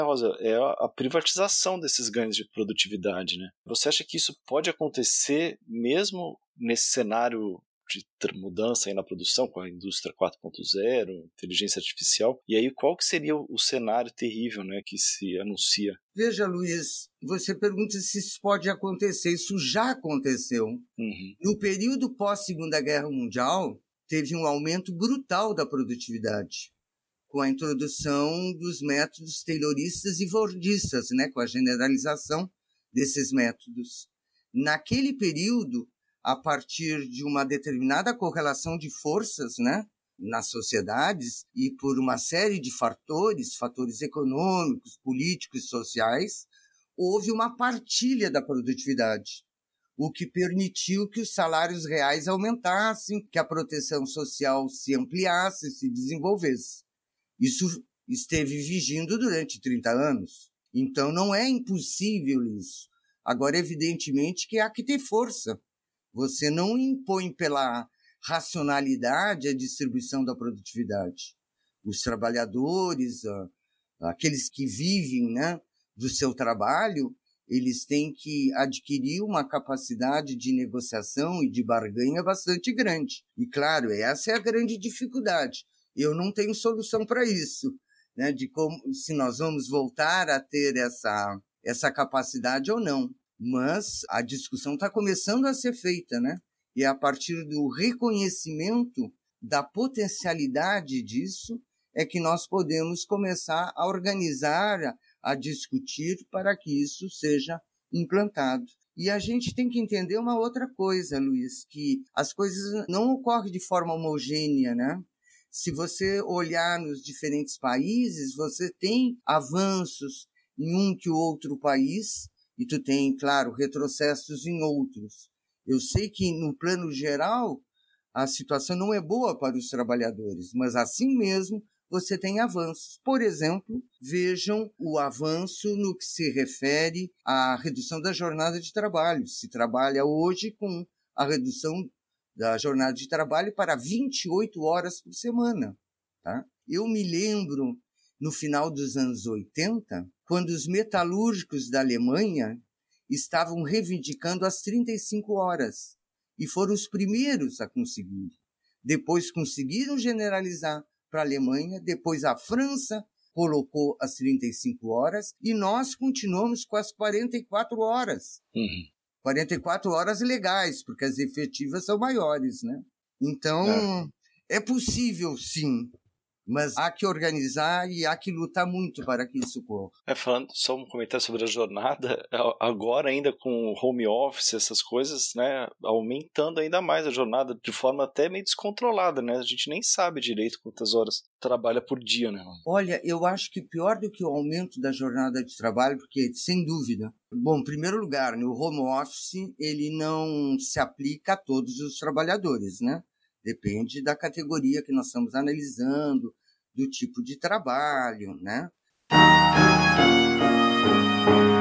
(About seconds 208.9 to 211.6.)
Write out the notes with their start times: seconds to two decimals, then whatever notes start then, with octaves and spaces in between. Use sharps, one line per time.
209.11 D#2 D#3 F#3 D#4 F#4 A#5
209.54 D#2 D#3 F#3 D#4 F#4 G#5
209.97 A#2 A#3 C#4 F#5
210.40 A#2 A#3 C#4 D#5
210.83 G#2 G#3 C#4 G#4
211.27 G#2 G#3 C#4 G#4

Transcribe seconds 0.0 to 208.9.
Rosa, é a privatização desses ganhos de produtividade, né? Você acha que isso pode acontecer mesmo nesse cenário de mudança aí na produção com a indústria 4.0, inteligência artificial. E aí qual que seria o cenário terrível, né, que se anuncia? Veja, Luiz, você pergunta se isso pode acontecer. Isso já aconteceu. Uhum. No período pós Segunda Guerra Mundial, teve um aumento brutal da produtividade com a introdução dos métodos tayloristas e fordistas, né, com a generalização desses métodos. Naquele período, a partir de uma determinada correlação de forças, né, nas sociedades e por uma série de fatores, fatores econômicos, políticos e sociais, houve uma partilha da produtividade o que permitiu que os salários reais aumentassem, que a proteção social se ampliasse, se desenvolvesse. Isso esteve vigindo durante 30 anos. Então não é impossível isso. Agora, evidentemente que há que ter força. Você não impõe pela racionalidade a distribuição da produtividade. Os trabalhadores, aqueles que vivem, né, do seu trabalho, eles têm que adquirir uma capacidade de negociação e de barganha bastante grande. E claro, essa é a grande dificuldade. Eu não tenho solução para isso, né, de como se nós vamos voltar a ter essa essa capacidade ou não. Mas a discussão está começando a ser feita, né? E é a partir do reconhecimento da potencialidade disso é que nós podemos começar a organizar, a discutir para que isso seja implantado. E a gente tem que entender uma outra coisa, Luiz, que as coisas não ocorrem de forma homogênea, né? Se você olhar nos diferentes países, você tem avanços em um que outro país e tu tem, claro, retrocessos em outros. Eu sei que no plano geral a situação não é boa para os trabalhadores, mas assim mesmo você tem avanços. Por exemplo, vejam o avanço no que se refere à redução da jornada de trabalho. Se trabalha hoje com a redução da jornada de trabalho para 28 horas por semana. Tá? Eu me lembro, no final dos anos 80, quando os metalúrgicos da Alemanha estavam reivindicando as 35 horas e foram os primeiros a conseguir. Depois conseguiram generalizar para a Alemanha, depois a França colocou as 35 horas e nós continuamos com as 44 horas. Uhum. 44 horas legais, porque as efetivas são maiores, né? Então, é, é possível, sim, mas há que organizar e há que lutar muito para que isso ocorra. É, falando só um comentário sobre a jornada, agora ainda com home office, essas coisas, né, aumentando ainda mais a jornada de forma até meio descontrolada, né? A gente nem sabe direito quantas horas trabalha por dia, né? Olha, eu acho que pior do que o aumento da jornada de trabalho, porque sem dúvida, bom, em primeiro lugar, no home office ele não se aplica a todos os trabalhadores, né? Depende da categoria que nós estamos analisando, do tipo de trabalho, né?